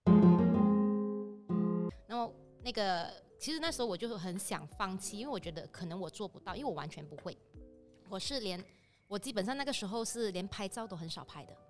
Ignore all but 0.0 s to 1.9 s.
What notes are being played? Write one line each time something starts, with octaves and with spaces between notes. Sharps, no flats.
F3 G#3
F3 G#3
A#3 C#4
G#3 C4
F3 G#3